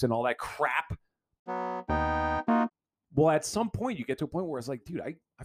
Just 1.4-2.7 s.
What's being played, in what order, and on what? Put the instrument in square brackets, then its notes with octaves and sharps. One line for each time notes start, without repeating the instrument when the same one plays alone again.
[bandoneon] F#3 B3
[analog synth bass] D#2 [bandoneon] B3 D#4 G5
[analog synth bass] A#3 [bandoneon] D#4 F4 F#4